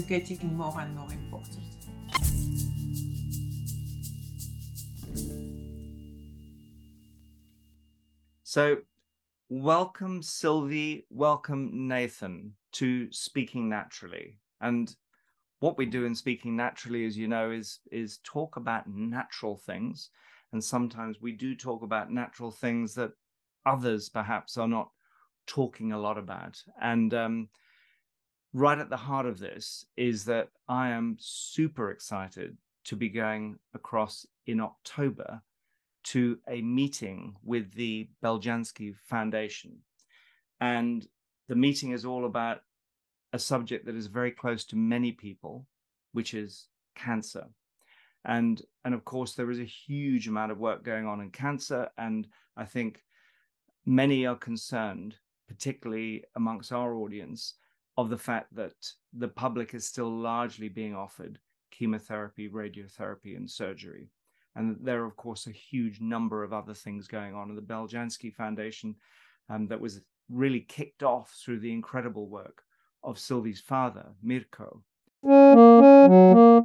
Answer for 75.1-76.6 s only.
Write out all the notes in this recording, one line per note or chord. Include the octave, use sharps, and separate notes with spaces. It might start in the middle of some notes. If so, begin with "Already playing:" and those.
C#4
A#3
C#4
F#3
A#3